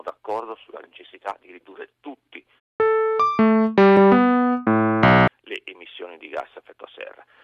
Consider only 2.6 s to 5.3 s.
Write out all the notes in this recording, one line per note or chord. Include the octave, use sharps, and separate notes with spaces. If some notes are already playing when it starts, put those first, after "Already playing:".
A4
D6
A3
G3
G3
B3
A2
B1